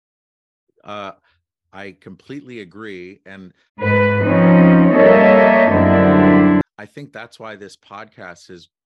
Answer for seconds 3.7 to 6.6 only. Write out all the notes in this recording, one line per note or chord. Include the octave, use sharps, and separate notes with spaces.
G#2 B4
F3 C4 C#4 D#4
G3 A#3 A4 C#5 D#5 E5
F#2 D3 G3 C4 D4 E4